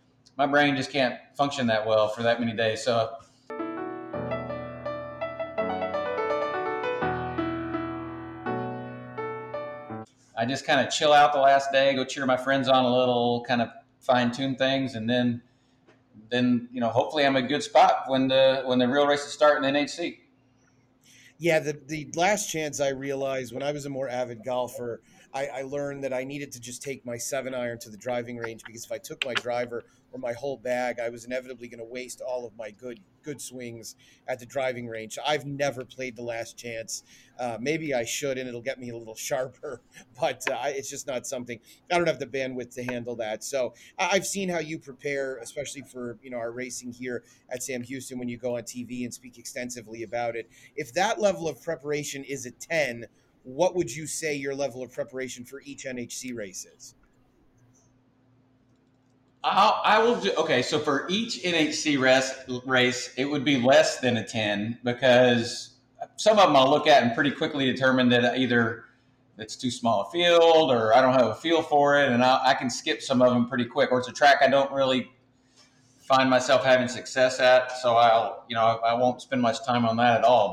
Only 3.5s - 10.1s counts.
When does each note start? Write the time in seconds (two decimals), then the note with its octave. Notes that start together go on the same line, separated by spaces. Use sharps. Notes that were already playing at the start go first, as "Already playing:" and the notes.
Already playing: B3 A4 D5
3.59 E4
3.77 F#4
4.13 E2 B2 F#3 A3 D5
4.31 E5
4.50 D5
4.86 D5
5.21 E5
5.39 E5
5.57 F#2 F#3 A3 E5
5.69 F#5
5.81 E5
5.94 D5
6.06 B4
6.18 A4
6.30 D5
6.42 D5
6.54 F#4
6.66 A4
6.83 B4
7.01 E2 B2 B3 F#4
7.38 E4
7.74 E4
8.46 B2 F#3 A3 F#4
9.18 A4
9.54 D5
9.90 A2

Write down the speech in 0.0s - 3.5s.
my brain just can't function that well for that many days so